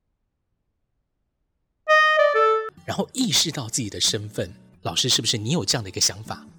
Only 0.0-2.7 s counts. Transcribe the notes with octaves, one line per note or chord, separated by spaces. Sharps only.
D#5
D5
A4